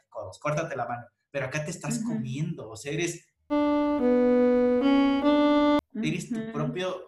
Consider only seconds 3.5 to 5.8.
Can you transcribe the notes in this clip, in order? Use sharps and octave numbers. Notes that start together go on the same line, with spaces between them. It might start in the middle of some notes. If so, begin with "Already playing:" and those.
Already playing: D4
B3
C#4
D4